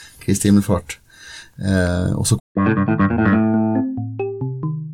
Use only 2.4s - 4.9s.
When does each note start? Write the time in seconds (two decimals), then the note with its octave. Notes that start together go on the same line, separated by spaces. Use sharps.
2.57 G2
2.66 A2 C3
2.77 G2
2.88 A2 D#3
2.99 G2
3.10 F2 A#2
3.18 A2
3.25 G2
3.32 A2 A3
3.54 A3
3.75 C4
3.97 A2
4.19 G4
4.41 C3
4.63 D#3